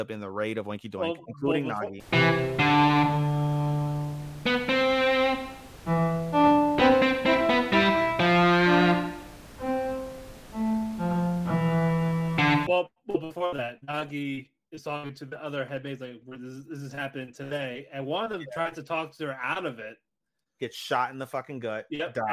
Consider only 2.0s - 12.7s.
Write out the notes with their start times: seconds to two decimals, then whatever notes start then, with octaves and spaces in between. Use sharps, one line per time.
2.13 C3 E3
2.59 D3
3.06 D3
4.46 B3
4.69 C4
5.87 E3
6.33 D4
6.79 B3 C4
7.02 C4
7.26 C4 E4
7.50 B3
7.73 G3 E4
8.20 F3
8.66 D4
9.60 C4
10.52 A3
10.99 F3
11.46 E3
12.38 D3